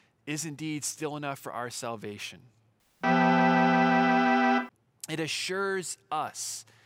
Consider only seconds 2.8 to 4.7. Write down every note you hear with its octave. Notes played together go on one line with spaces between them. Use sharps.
F3 B3 G4 E5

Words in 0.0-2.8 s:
is indeed still enough for our salvation.